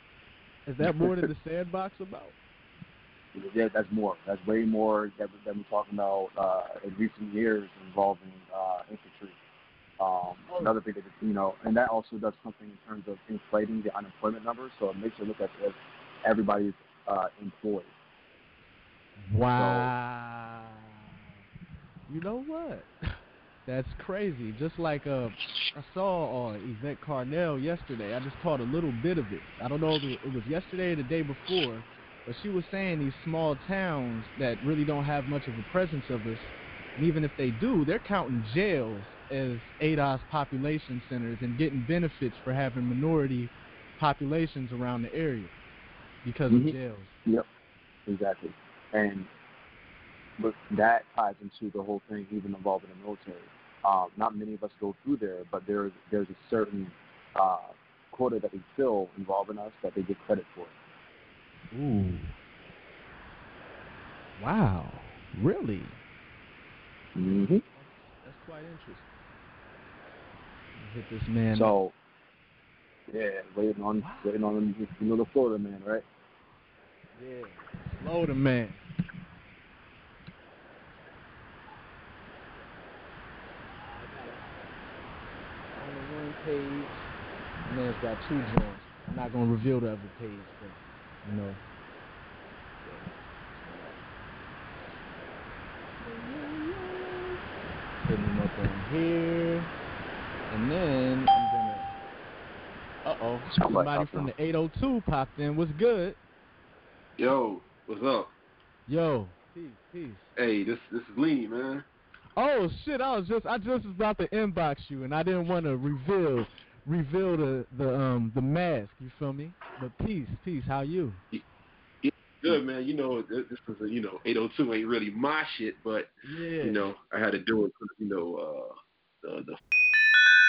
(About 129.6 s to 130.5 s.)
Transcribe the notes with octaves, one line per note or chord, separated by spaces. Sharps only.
D#7
A6
F#6
G6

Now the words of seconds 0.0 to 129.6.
Is that more than the sandbox about? Yeah, that's more. That's way more that, we- that we're talking about uh, in recent years involving uh, infantry. Um, Oh. Another thing that you know, and that also does something in terms of inflating the unemployment numbers. So it makes it look as if everybody's uh, employed. Wow. You know what? That's crazy. Just like uh, I saw uh, Yvette Carnell yesterday. I just caught a little bit of it. I don't know if it was yesterday or the day before, but she was saying these small towns that really don't have much of a presence of us, and even if they do, they're counting jails as ADOS population centers and getting benefits for having minority populations around the area because Mhm. of jails. Yep, exactly. And but that ties into the whole thing, even involving the military. Um, not many of us go through there, but there's there's a certain uh, quota that they fill involving us that they get credit for. Ooh. Wow. Really? Mm-hmm. That's quite interesting. Hit this man. So, yeah, waiting on wow. waiting on you know the Florida man, right? Yeah, Florida man. On one page, man's got two joints. I'm not gonna reveal the other page, but you know. Putting them up on here. And then I'm gonna Uh oh. Somebody from the eight oh two popped in. What's good? Yo, what's up? Yo, peace, peace. Hey, this this is Lee, man. Oh shit! I was just I just was about to inbox you, and I didn't want to reveal reveal the the um the mask. You feel me? But peace, peace. How you? good, man. You know, this is a, you know, 802 ain't really my shit, but yeah. you know, I had to do it. Cause, You know, uh, the the